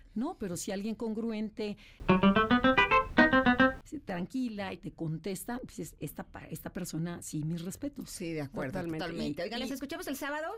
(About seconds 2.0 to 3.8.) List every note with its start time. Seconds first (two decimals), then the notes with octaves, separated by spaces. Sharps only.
2.09 F#3
2.23 G3
2.36 A3
2.51 B3
2.64 C4
2.78 G4 B4
2.91 A4 C5
3.18 B3 D#4
3.33 C4
3.46 B3
3.60 C4